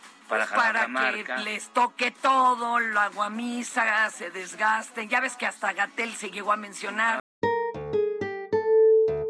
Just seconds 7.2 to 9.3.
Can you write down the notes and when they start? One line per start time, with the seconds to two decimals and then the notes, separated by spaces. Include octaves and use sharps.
7.43 A#4
7.74 D2
7.93 G#4
8.21 G4
8.53 A4
9.08 D2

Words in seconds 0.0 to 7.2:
para pues, para que les toque todo, la guamisa, se desgasten. Ya ves que hasta Gatel se llegó a mencionar.